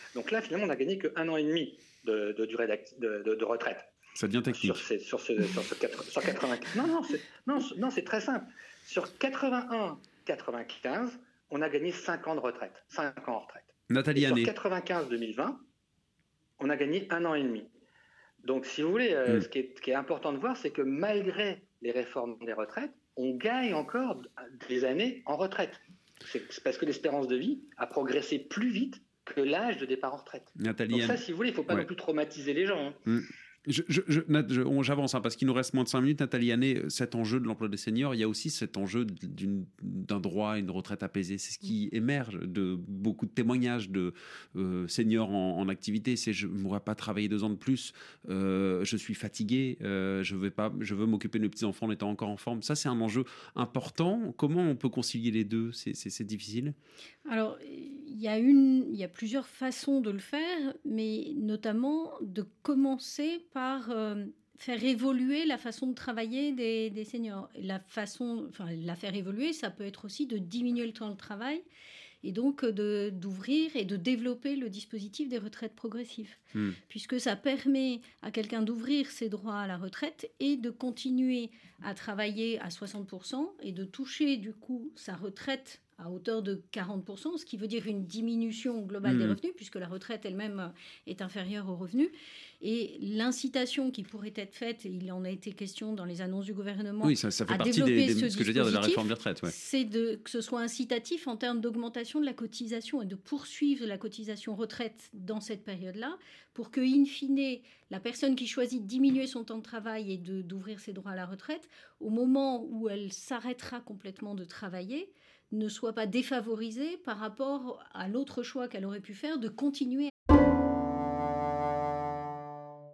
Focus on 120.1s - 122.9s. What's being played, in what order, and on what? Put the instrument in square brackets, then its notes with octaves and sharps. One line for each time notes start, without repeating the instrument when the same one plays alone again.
[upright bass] E2 [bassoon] D3 [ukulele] C#4 B4 [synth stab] D4 C5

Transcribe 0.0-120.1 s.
Donc là, finalement, on a gagné qu'un an et demi de, durée de, retraite. Ça devient technique. Sur, sur, ce, sur, 80, non, non, c'est, non, non, c'est très simple. Sur 81-95, on a gagné 5 ans de retraite, 5 ans en retraite. Nathalie Sur 95-2020, on a gagné un an et demi. Donc, si vous voulez, euh, hmm. ce, qui est, important de voir, c'est que malgré les réformes des retraites, on gagne encore des années en retraite. C'est parce que l'espérance de vie a progressé plus vite que l'âge de départ en retraite. Nathalie Donc ça, si vous voulez, il ne faut pas non plus traumatiser les gens. Hein. Hmm. J'avance hein, parce qu'il nous reste moins de 5 minutes. Nathalie Année, cet enjeu de l'emploi des seniors, il y a aussi cet enjeu d'un droit à une retraite apaisée. C'est ce qui émerge de beaucoup de témoignages de euh, seniors en, activité. C'est je ne pourrais pas travailler deux ans de plus, euh, je suis fatigué, euh, je, vais pas, je veux m'occuper de mes petits-enfants en étant encore en forme. Ça, c'est un enjeu important. Comment on peut concilier les deux? C'est difficile Alors, il y, a il y a plusieurs façons de le faire, mais notamment de commencer par euh, faire évoluer la façon de travailler des, seniors. La façon, enfin, la faire évoluer, ça peut être aussi de diminuer le temps de travail et donc d'ouvrir et de développer le dispositif des retraites progressives, hmm. puisque ça permet à quelqu'un d'ouvrir ses droits à la retraite et de continuer à travailler à 60% et de toucher du coup sa retraite à hauteur de 40%, ce qui veut dire une diminution globale des hmm. revenus, puisque la retraite elle-même est inférieure aux revenus. Et l'incitation qui pourrait être faite, il en a été question dans les annonces du gouvernement, oui, ça, fait partie des, ce, que je veux dire de la réforme des retraites, c'est que ce soit incitatif en termes d'augmentation de la cotisation et de poursuivre la cotisation retraite dans cette période-là, pour que, in fine, la personne qui choisit de diminuer son temps de travail et d'ouvrir ses droits à la retraite, au moment où elle s'arrêtera complètement de travailler, ne soit pas défavorisée par rapport à l'autre choix qu'elle aurait pu faire de continuer